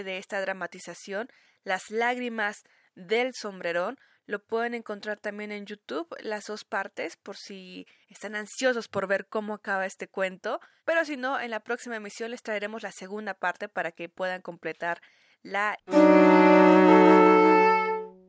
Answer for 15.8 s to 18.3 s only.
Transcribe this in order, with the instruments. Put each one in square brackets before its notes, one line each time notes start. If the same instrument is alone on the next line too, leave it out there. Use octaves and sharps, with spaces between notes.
[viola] F#3 [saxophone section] D4 [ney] D#4
[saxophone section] A4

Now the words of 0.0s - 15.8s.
de esta dramatización, Las lágrimas del sombrerón, lo pueden encontrar también en YouTube, las dos partes, por si están ansiosos por ver cómo acaba este cuento. Pero si no, en la próxima emisión les traeremos la segunda parte para que puedan completar la